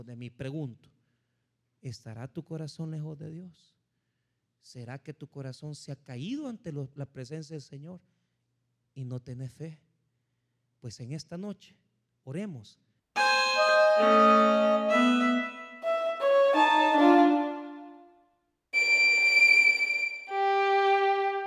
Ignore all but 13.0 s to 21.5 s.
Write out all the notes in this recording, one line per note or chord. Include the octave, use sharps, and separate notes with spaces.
C5 G#5
D#5
A3 C#4
B3 E5
E5
C#5
D#4 A5
D4 F4
D7
G4